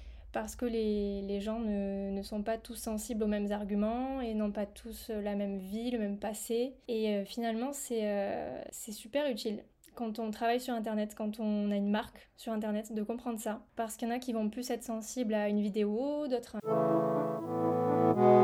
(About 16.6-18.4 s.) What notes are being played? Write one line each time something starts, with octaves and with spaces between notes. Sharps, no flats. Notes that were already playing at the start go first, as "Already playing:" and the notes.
C#3 E3 A3 A4
E4
D4
A2 E3 B3 E4
E4
D4
B2 G#3 B3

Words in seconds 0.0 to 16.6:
parce que les, gens ne, sont pas tous sensibles aux mêmes arguments et n'ont pas tous euh, la même vie, le même passé. Et euh, finalement, euh, c'est super utile quand on travaille sur Internet, quand on a une marque sur Internet, de comprendre ça. Parce qu'il y en a qui vont plus être sensibles à une vidéo, d'autres à